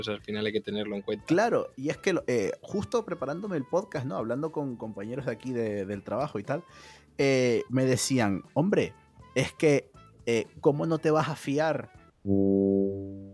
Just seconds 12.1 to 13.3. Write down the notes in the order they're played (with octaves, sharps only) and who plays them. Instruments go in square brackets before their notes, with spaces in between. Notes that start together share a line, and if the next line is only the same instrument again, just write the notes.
[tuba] G2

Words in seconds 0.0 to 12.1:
Eso al final hay que tenerlo en cuenta. Claro, y es que eh, justo preparándome el podcast, ¿no? Hablando con compañeros de aquí de- del trabajo y tal, eh, me decían, hombre, es que, eh, ¿cómo no te vas a fiar